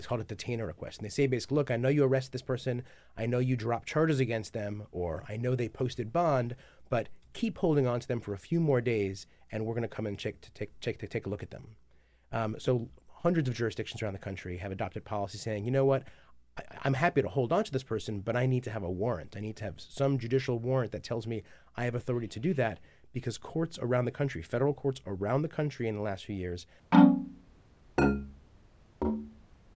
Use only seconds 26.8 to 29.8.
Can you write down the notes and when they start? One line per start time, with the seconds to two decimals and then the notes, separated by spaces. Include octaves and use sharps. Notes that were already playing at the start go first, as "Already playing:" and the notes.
26.92 F3 G3 B3 C#4
27.98 C#2 C#3 F6 D#7
29.02 D2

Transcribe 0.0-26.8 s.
It's called a detainer request. And they say basically, look, I know you arrested this person, I know you dropped charges against them, or I know they posted bond, but keep holding on to them for a few more days, and we're going to come and check to take, check to take a look at them. Um, so hundreds of jurisdictions around the country have adopted policy saying, you know what, I, I'm happy to hold on to this person, but I need to have a warrant. I need to have some judicial warrant that tells me I have authority to do that because courts around the country, federal courts around the country in the last few years,